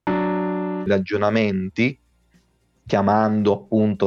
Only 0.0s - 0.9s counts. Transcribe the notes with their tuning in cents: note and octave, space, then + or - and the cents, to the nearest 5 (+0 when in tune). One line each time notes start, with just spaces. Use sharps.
F#3 +0 D4 +0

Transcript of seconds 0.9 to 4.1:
ragionamenti, chiamando appunto